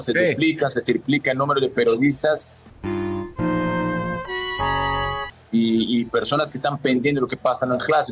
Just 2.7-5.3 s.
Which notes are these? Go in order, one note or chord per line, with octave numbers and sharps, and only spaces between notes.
G2 D#4 F4
A1 A#2 F3 D#4 C5
F#4 B5
F#1 C#4 G#4 C#5 A5 A#5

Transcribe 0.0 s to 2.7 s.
Se duplica, se triplica el número de periodistas